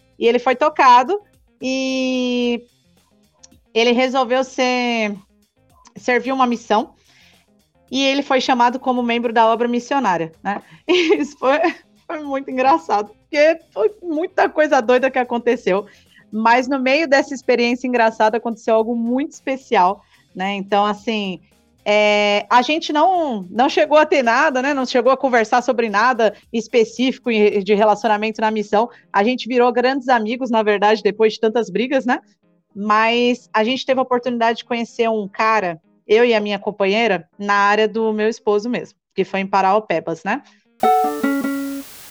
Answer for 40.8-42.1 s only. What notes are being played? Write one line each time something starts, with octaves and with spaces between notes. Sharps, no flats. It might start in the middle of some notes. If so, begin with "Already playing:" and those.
A4 F#5
D4
C#4
C#4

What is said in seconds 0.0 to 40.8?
e ele foi tocado e ele resolveu ser, servir uma missão e ele foi chamado como membro da obra missionária, né? Isso foi, foi muito engraçado, porque foi muita coisa doida que aconteceu. Mas no meio dessa experiência engraçada aconteceu algo muito especial, né? Então, assim, é, a gente não, não chegou a ter nada, né? Não chegou a conversar sobre nada específico de relacionamento na missão. A gente virou grandes amigos, na verdade, depois de tantas brigas, né? Mas a gente teve a oportunidade de conhecer um cara eu e a minha companheira, na área do meu esposo mesmo, que foi em Paraopebas, né?